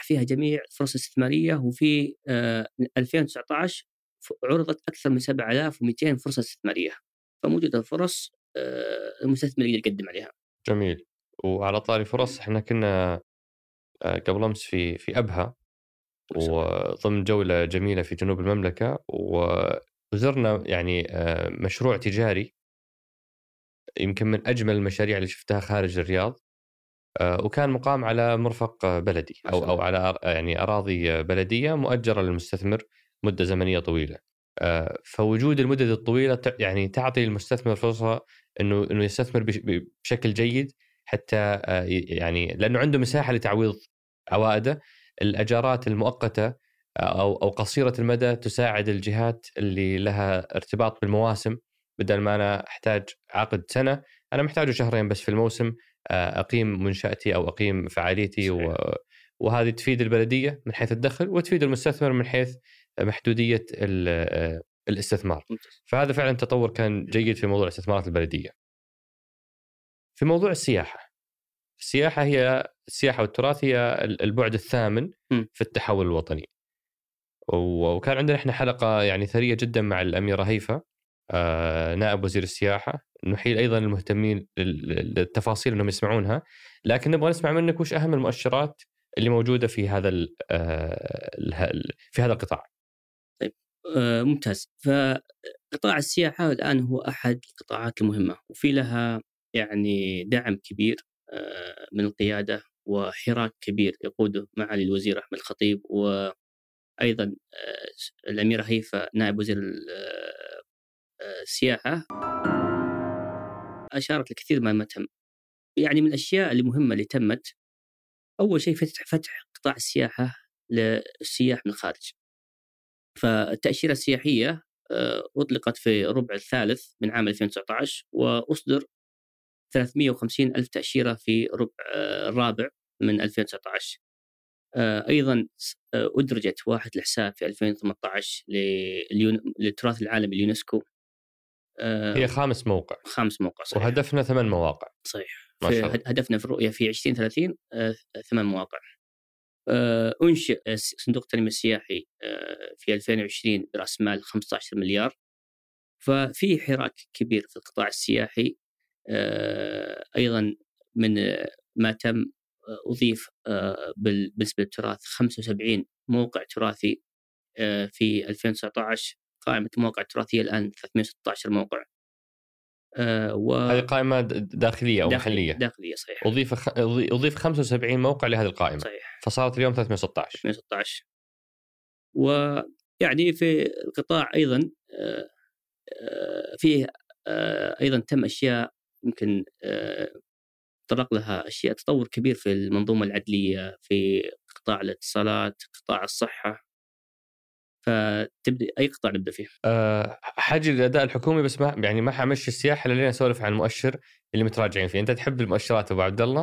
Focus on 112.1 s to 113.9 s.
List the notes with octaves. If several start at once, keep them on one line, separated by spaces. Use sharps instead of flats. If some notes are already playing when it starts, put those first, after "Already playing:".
Already playing: G#2 G#3 D4 B5 D6
E6
G#1 G#2 F3 G#3 D4 F6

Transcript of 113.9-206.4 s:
أشارت لكثير ما تم. يعني من الأشياء المهمة اللي تمت أول شيء فتح فتح قطاع السياحة للسياح من الخارج. فالتأشيرة السياحية آه، أطلقت في ربع الثالث من عام 2019 وأصدر 350 ألف تأشيرة في ربع آه، الرابع من 2019 آه، أيضا أدرجت واحد الحساب في 2018 للتراث العالمي اليونسكو. هي خامس موقع. خامس موقع صحيح. وهدفنا ثمان مواقع. صحيح. ما شاء الله. هدفنا في الرؤية في 2030 ثمان مواقع. آه، أنشئ صندوق التنمية السياحي آه، في 2020 برأس مال 15 مليار. ففي حراك كبير في القطاع السياحي آه، أيضا من ما تم أضيف بالنسبة للتراث 75 موقع تراثي في 2019 قائمة المواقع التراثيه الآن 316 موقع. آه و... هذه قائمة داخلية أو داخلية محلية؟ داخلية صحيح. أضيف خ... أضيف 75 موقع لهذه القائمة. صحيح. فصارت اليوم 316 316 ويعني في القطاع أيضا آه آه فيه آه أيضا تم أشياء يمكن آه، طرق لها أشياء تطور كبير في المنظومة العدلية في قطاع الاتصالات قطاع الصحة فتبدأ أي قطاع نبدأ فيه؟ أه حاجي للأداء الحكومي بس ما يعني ما حمشي السياحه إلا أسولف عن المؤشر اللي متراجعين فيه، أنت تحب المؤشرات أبو عبد الله